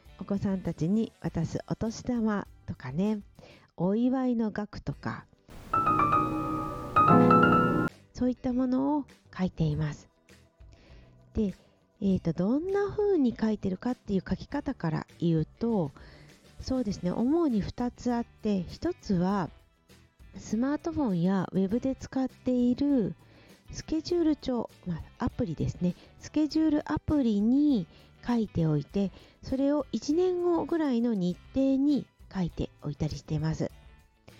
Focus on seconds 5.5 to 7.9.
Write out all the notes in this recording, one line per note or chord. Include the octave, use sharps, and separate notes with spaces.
E6
D#6
D6
D#6
D#6
A#2 F3 G#3 B3 E6
E6
F6
E6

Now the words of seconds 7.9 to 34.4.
そういったものを書いています。で、えーと、どんな風に書いてるかっていう書き方から言うと そうですね主に2つあって1つは スマートフォンやウェブで使っているスケジュール帳、まあ、アプリですね。スケジュールアプリに書いておいて それを1年後ぐらいの日程に書いておいたりしています。